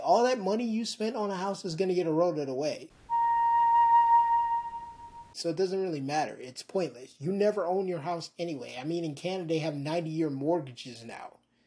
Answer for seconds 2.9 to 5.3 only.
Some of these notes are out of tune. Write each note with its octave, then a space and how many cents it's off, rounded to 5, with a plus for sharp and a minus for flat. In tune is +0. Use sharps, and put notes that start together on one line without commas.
A#5 +0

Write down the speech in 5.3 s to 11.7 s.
So it doesn't really matter. It's pointless. You never own your house anyway. I mean, in Canada, they have 90 year mortgages now.